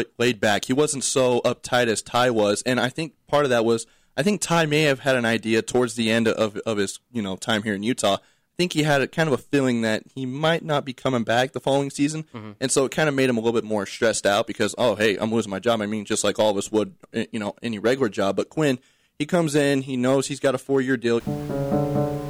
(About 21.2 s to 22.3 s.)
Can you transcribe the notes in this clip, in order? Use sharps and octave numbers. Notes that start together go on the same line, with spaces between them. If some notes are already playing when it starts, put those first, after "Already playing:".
D3
C#3
D3
D3